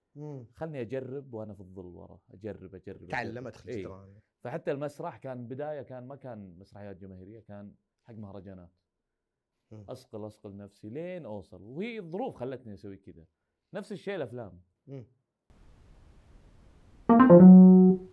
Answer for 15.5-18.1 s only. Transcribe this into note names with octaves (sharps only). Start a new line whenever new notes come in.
A#3
C4
F3
F#3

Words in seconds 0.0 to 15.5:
مم. خلني أجرب وأنا في الظل ورا أجرب أجرب تعلم أجرب. ادخل إيه. فحتى المسرح كان بداية كان ما كان مسرحيات جماهيرية كان حق مهرجانات مم. اصقل اصقل نفسي لين أوصل وهي الظروف خلتني أسوي كذا نفس الشيء الأفلام مم.